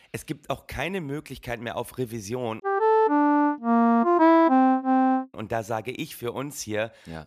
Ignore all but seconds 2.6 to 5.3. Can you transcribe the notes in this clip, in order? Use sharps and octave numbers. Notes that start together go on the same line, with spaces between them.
G4
A4
D4
A#3
F4
E4
C4
C4